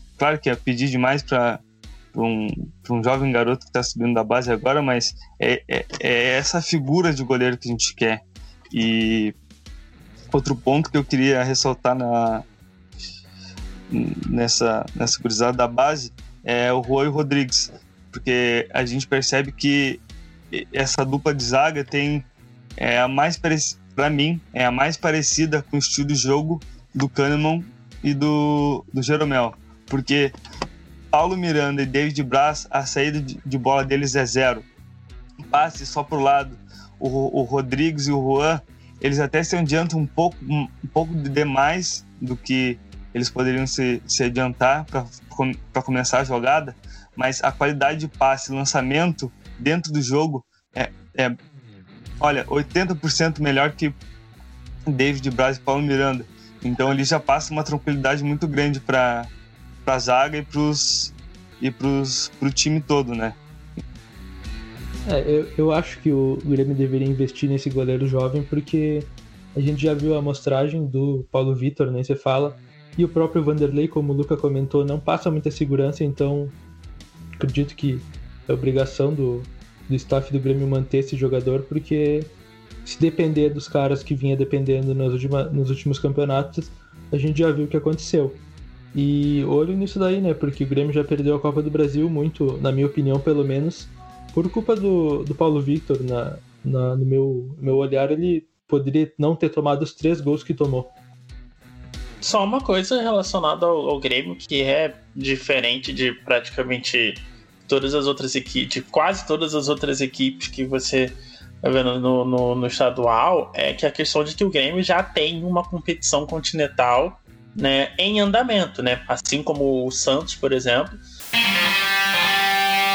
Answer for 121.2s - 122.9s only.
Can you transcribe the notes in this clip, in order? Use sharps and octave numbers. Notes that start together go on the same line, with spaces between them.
A#3
G3
F3
G3
F3
G3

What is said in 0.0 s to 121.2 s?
Claro que é pedir demais para um, um jovem garoto que está subindo da base agora, mas é, é, é, essa figura de goleiro que a gente quer. E outro ponto que eu queria ressaltar na, nessa, nessa cruzada da base é o Rui Rodrigues, porque a gente percebe que essa dupla de zaga tem é a mais para mim é a mais parecida com o estilo de jogo do Kahneman e do, do Jeromel, porque Paulo Miranda e David Braz, a saída de bola deles é zero. Passe só pro lado. O, o Rodrigues e o Juan, eles até se adiantam um pouco, um, um pouco demais do que eles poderiam se, se adiantar para começar a jogada, mas a qualidade de passe, lançamento dentro do jogo é, é olha, 80% melhor que David Braz e Paulo Miranda. Então ele já passa uma tranquilidade muito grande para para a zaga e pros e pros pro time todo, né? É, eu, eu acho que o Grêmio deveria investir nesse goleiro jovem porque a gente já viu a amostragem do Paulo Vitor, né? Você fala. E o próprio Vanderlei, como o Luca comentou, não passa muita segurança, então acredito que é obrigação do, do staff do Grêmio manter esse jogador, porque se depender dos caras que vinha dependendo nos, última, nos últimos campeonatos, a gente já viu o que aconteceu. E olho nisso daí, né? Porque o Grêmio já perdeu a Copa do Brasil muito, na minha opinião, pelo menos, por culpa do, do Paulo Victor. Na, na, no meu, meu olhar, ele poderia não ter tomado os três gols que tomou. Só uma coisa relacionada ao, ao Grêmio que é diferente de praticamente todas as outras equipes, de quase todas as outras equipes que você tá vendo no, no, no estadual, é que a questão de que o Grêmio já tem uma competição continental né, em andamento, né? Assim como o Santos, por exemplo,